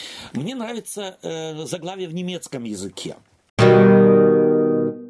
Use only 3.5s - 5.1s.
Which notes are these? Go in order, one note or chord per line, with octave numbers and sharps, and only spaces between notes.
B2 D#3 G3